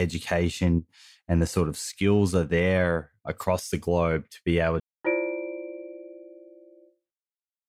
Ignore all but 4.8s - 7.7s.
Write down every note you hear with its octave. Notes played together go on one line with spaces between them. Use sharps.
E4 F4 C5 D5 D7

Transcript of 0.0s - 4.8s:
education and the sort of skills are there across the globe to be able